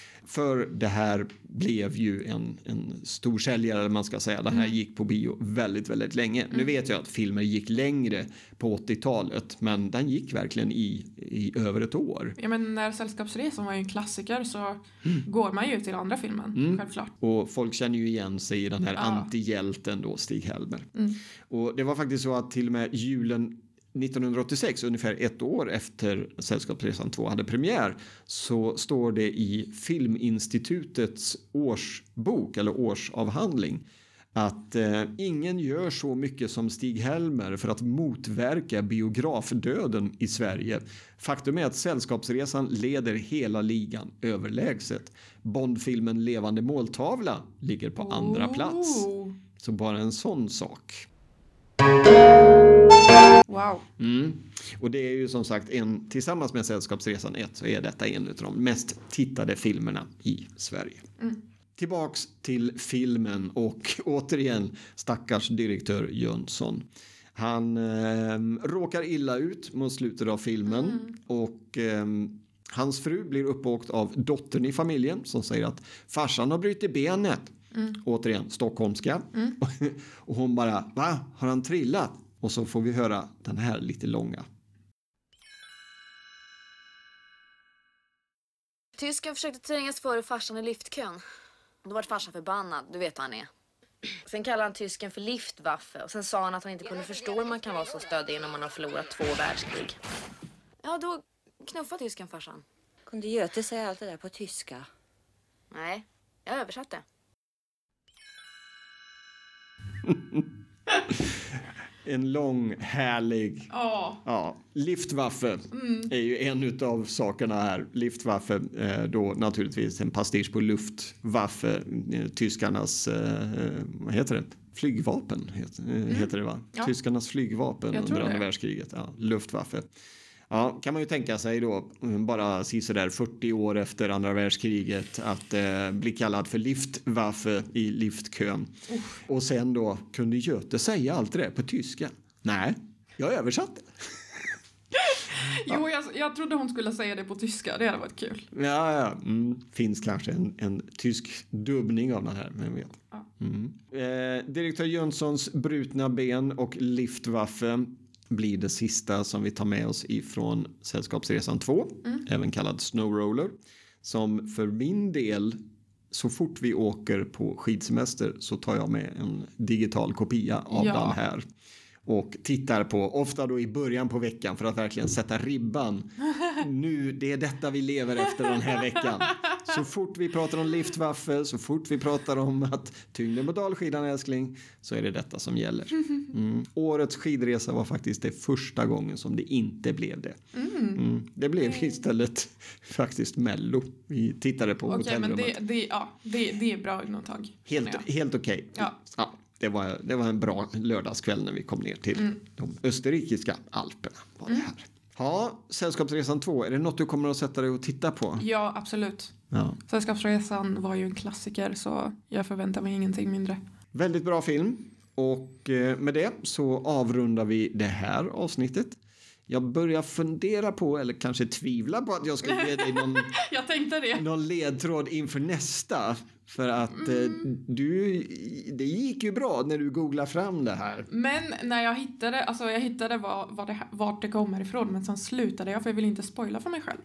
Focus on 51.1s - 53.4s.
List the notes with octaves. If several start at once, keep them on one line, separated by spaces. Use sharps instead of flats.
C#3
D2 G#3 A#3
A5
G3 A#3 F4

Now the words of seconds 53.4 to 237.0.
Wow. Mm. Och det är ju som sagt en, tillsammans med Sällskapsresan 1 så är detta en av de mest tittade filmerna i Sverige. Tillbaks till filmen och återigen stackars direktör Jönsson. Han eh, råkar illa ut mot slutet av filmen och eh, hans fru blir uppåkt av dottern i familjen som säger att farsan har brutit benet. Återigen stockholmska. och hon bara, va? Har han trillat? Och så får vi höra den här lite långa. Tysken försökte trängas före farsan i liftkön. Då var farsan förbannad, du vet hur han är. Sen kallade han tysken för liftwaffe och sen sa han att han inte kunde förstå hur man kan vara så stöddig när man har förlorat två världskrig. Ja, då knuffade tysken farsan. Kunde Göte säga allt det där på tyska? Nej, jag översatte. En lång, härlig Ja. Ja, Liftwaffe är ju en av sakerna här. Liftwaffe, eh, då naturligtvis en pastisch på Luftwaffe, eh, tyskarnas, eh, vad heter det? Flygvapen heter, eh, heter det va? Ja. Tyskarnas flygvapen under andra världskriget. Ja, Luftwaffe. Ja, kan man ju tänka sig då, mm, bara sådär 40 år efter andra världskriget, att eh, bli kallad för Liftwaffe i liftkön. Och sen då, kunde Göte säga allt det där på tyska? Nej, jag översatte. Jo, jag, jag trodde hon skulle säga det på tyska, det hade varit kul. Ja, ja. Mm. Finns kanske en, en tysk dubbning av den här, vem vet. Ja. Mm. Eh, Direktör Jönssons brutna ben och Liftwaffe blir det sista som vi tar med oss ifrån Sällskapsresan 2, även kallad Snowroller. Som för min del, så fort vi åker på skidsemester så tar jag med en digital kopia av Ja. den här. Och tittar på, ofta då i början på veckan för att verkligen sätta ribban. Nu, det är detta vi lever efter den här veckan. Så fort vi pratar om Liftwaffe, så fort vi pratar om att tyngden på dalskidan älskling, så är det detta som gäller. Mm. Årets skidresa var faktiskt det första gången som det inte blev det. Mm. Det blev istället faktiskt Mello. Vi tittade på Okej, men hotellrummet. det, det, ja, det, det är bra undantag. Helt, helt okej. Ja. det, var, det var en bra lördagskväll när vi kom ner till Mm. de österrikiska alperna. Var det här. Ja, Sällskapsresan 2, är det något du kommer att sätta dig och titta på? Ja, absolut. Ja. Sällskapsresan var ju en klassiker så jag förväntar mig ingenting mindre. Väldigt bra film. Och eh, med det så avrundar vi det här avsnittet. Jag börjar fundera på, eller kanske tvivla på att jag ska ge dig någon, Jag tänkte det. någon ledtråd inför nästa. För att eh, du, det gick ju bra när du googlade fram det här. Men när jag hittade, alltså jag hittade var, var det, vart det kommer ifrån men sen slutade jag för jag ville inte spoila för mig själv.